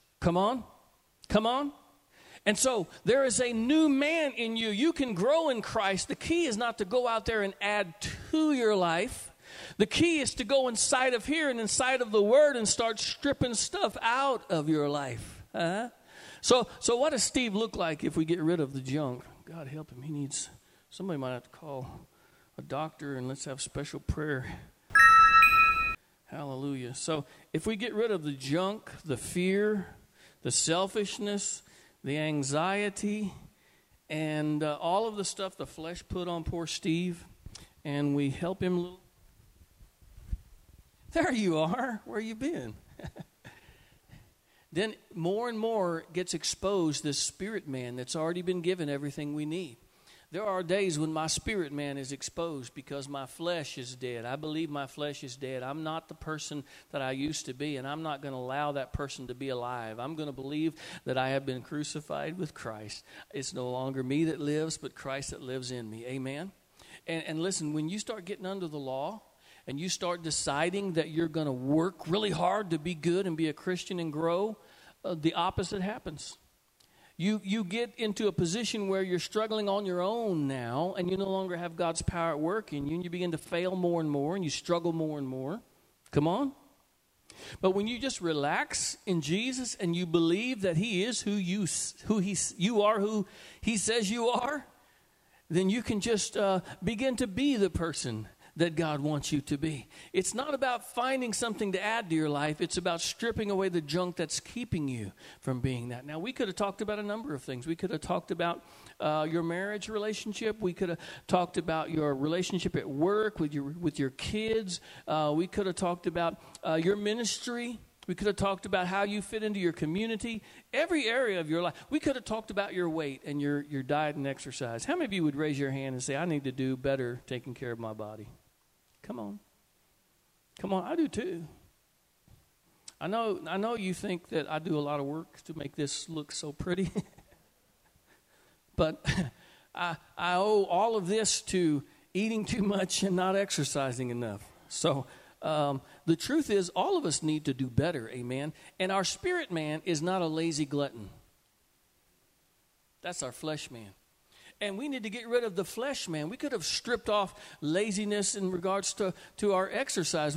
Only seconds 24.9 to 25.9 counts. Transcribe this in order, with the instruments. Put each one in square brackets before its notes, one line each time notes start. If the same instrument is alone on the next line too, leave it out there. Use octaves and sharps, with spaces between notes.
[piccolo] E6 [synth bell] G#6 A#6
[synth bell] D#7